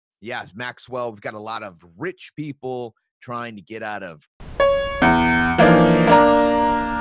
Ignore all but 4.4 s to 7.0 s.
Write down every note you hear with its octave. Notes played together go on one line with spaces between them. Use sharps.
C#5
E2
E3 F3 A#3 D4 D#4
A#3 D4 A#5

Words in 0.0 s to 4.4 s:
Yeah, Maxwell. We've got a lot of rich people trying to get out of